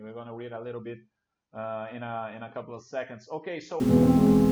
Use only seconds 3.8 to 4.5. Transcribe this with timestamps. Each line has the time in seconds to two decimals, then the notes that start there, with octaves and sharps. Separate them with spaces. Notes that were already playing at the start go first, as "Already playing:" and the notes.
Already playing: B2 G#3 C4
3.89 E2
4.03 C4
4.17 G#3